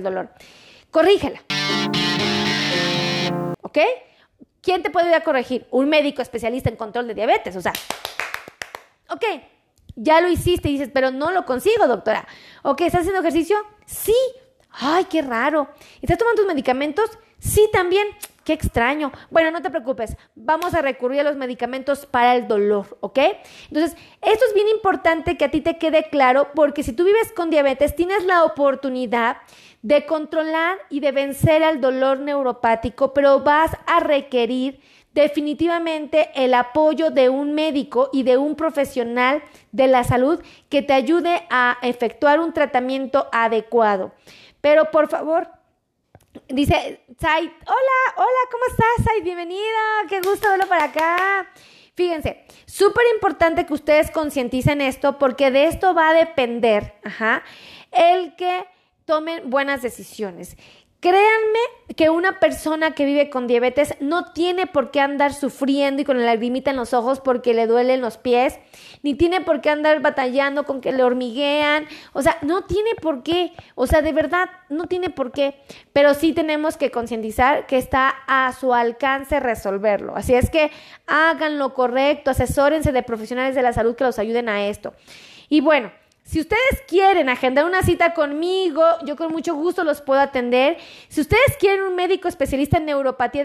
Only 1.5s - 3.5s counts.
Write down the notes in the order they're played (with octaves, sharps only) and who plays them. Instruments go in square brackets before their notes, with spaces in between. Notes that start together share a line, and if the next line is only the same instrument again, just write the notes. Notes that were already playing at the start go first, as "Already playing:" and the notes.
Already playing: [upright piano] D3 [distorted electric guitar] G3
[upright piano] G#3 D4 F4
[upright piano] D3 [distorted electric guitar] F3
[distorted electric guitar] G#2 [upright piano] G#3 D4 F4
[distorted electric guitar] G2 [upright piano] D3
[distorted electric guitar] G#2
[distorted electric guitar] G2 [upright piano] F3 C4
[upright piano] D3
F3 C4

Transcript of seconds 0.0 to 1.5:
dolor. Corrígela,